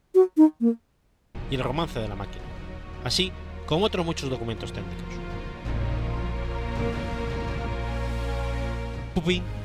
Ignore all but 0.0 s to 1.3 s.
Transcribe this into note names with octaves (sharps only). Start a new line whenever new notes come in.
F#4
D#4
A#3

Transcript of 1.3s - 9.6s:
y El Romance de la Máquina, así como otros muchos documentos técnicos. Pupin